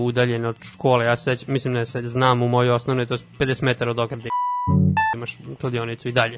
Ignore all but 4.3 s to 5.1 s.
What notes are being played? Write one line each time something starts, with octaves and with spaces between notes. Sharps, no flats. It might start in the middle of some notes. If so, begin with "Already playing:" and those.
Already playing: B5
F#2 D3 F#3
A5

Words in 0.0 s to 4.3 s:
udaljene od škole. Ja seć- mislim ne se znam u mojoj osnovnoj to je 50 metara od ograde